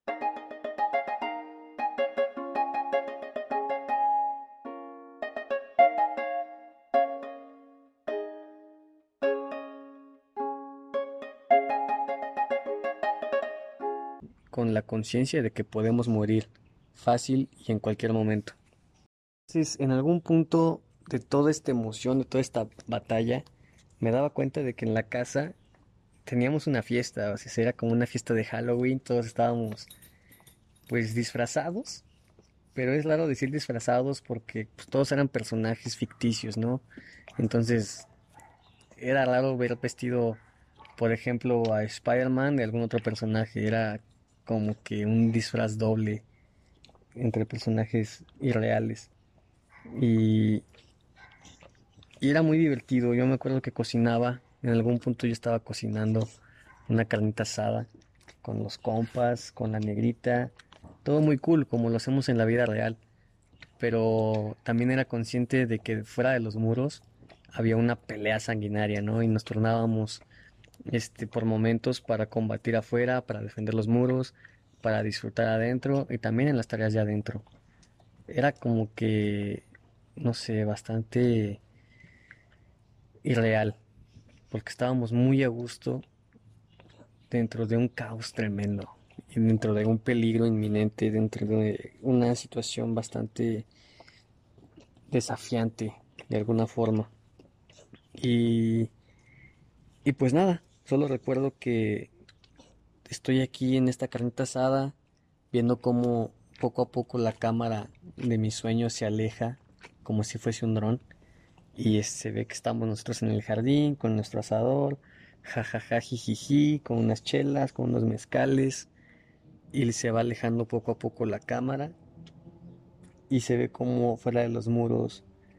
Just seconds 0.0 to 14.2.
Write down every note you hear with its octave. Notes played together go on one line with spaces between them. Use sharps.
D#4 A#4 C#5 F5
D#5 G#5
D#5
D#5
D#5
D#5 G#5
C#5 F5
D#5 G#5
D#4 A#4 F5 A#5
D#5 G#5
C#5 F5
C#5 F5
C#4 F4
D#5 G#5
D#5 G#5
C#5 F5
D#5
D#5
D#5
C#4 G#4 D#5 G#5
C#5 F5
D#5 G#5
C#4 F4 A#4
D#5
D#5
C#5
D#4 A#4 C#5 F5
D#5 G#5
C#5 F5
C#4 A#4 C#5 F5
D#5
D#4 G#4 D#5
C#4 G#4 C#5
D#5
C#4 G#4
C#5
D#5
C#4 G#4 C#5 F5
D#5 G#5
D#5 G#5
C#5 F5
D#5
D#5 G#5
C#5 F5
D#4 G#4 C#5
C#5 F5
D#5 G#5
D#5
C#5
D#5
C#4 F4 G#4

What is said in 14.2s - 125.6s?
con la conciencia de que podemos morir fácil y en cualquier momento en algún punto de toda esta emoción de toda esta batalla me daba cuenta de que en la casa teníamos una fiesta o sea era como una fiesta de Halloween todos estábamos pues disfrazados, pero es raro decir disfrazados porque pues, todos eran personajes ficticios, ¿no? Entonces era raro ver vestido, por ejemplo, a Spider-Man de algún otro personaje, era como que un disfraz doble entre personajes irreales. Y, y era muy divertido, yo me acuerdo que cocinaba, en algún punto yo estaba cocinando una carnita asada con los compas, con la negrita, todo muy cool como lo hacemos en la vida real. Pero también era consciente de que fuera de los muros había una pelea sanguinaria, ¿no? Y nos tornábamos este por momentos para combatir afuera, para defender los muros, para disfrutar adentro y también en las tareas de adentro. Era como que no sé, bastante irreal, porque estábamos muy a gusto dentro de un caos tremendo dentro de un peligro inminente, dentro de una situación bastante desafiante de alguna forma. Y, y pues nada, solo recuerdo que estoy aquí en esta carnita asada, viendo cómo poco a poco la cámara de mi sueño se aleja, como si fuese un dron, y se ve que estamos nosotros en el jardín con nuestro asador, jajaja, jijiji, con unas chelas, con unos mezcales, y se va alejando poco a poco la cámara. Y se ve como fuera de los muros